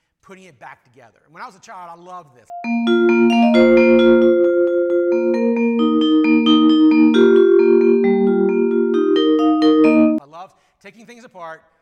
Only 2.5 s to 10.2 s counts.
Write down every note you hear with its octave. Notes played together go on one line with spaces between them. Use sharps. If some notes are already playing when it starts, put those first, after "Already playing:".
Already playing: F5
A#3
F4
A#3
A#3 F5
D#5
F4 C5
A#3
F4
F4
F4
F4
F4
A#3
A#3 A#4
A#3
D#4
D#4
A#3
D#4
D#4
A#3
F4 G4
F4
A#3
A#3
G3
F4
A#3
F4
D#4 G4
D#4 A#4
D#4 F5
D#4 A#4
A#3 D#5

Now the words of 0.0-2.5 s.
putting it back together. when I was a child, I loved this.